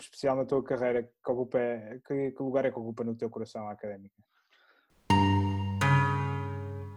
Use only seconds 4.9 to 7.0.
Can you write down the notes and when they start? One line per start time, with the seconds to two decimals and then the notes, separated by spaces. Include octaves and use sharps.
5.10 G2 A#5
5.81 C#3